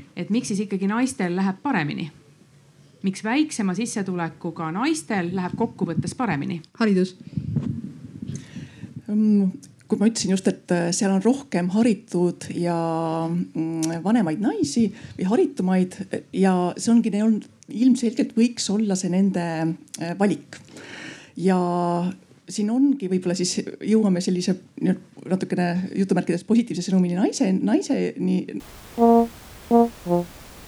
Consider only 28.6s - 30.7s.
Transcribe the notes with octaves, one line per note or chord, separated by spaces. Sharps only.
A#3
A#3
F3